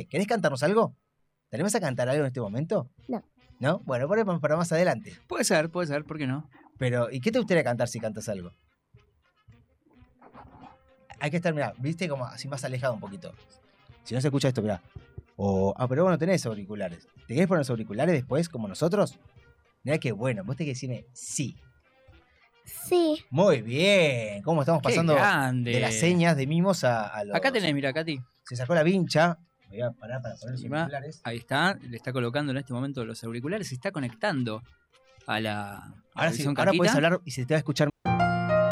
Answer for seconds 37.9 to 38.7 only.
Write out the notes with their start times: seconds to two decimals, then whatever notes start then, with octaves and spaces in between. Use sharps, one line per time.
38.05 A#2 F3 G5
38.20 F5
38.49 D#5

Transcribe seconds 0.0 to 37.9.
¿Querés cantarnos algo? ¿Tenemos a cantar algo en este momento? No. ¿No? Bueno, por ahí para más adelante. Puede ser, puede ser, ¿por qué no? Pero, ¿y qué te gustaría cantar si cantas algo? Hay que estar, mirá, viste como así más alejado un poquito. Si no se escucha esto, mirá. O, ah, pero vos no tenés auriculares. ¿Te querés poner los auriculares después, como nosotros? Mirá qué bueno, vos tenés que decirme sí. Sí. Muy bien. ¿Cómo estamos Qué pasando grande. de las señas de mimos a, a los... Acá tenés, mira, Katy. Se sacó la vincha. Voy a parar para poner los auriculares. ahí está, le está colocando en este momento los auriculares, se está conectando a la, a la Ahora sí, ahora puedes hablar y se te va a escuchar